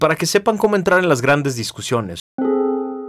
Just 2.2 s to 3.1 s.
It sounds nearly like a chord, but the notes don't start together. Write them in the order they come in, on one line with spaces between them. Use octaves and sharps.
C4 A4 G#4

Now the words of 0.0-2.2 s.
para que sepan cómo entrar en las grandes discusiones.